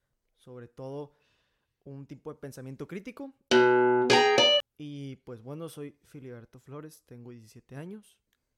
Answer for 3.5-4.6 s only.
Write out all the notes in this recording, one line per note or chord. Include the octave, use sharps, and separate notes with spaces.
B2
G#4 G5 A#5
D5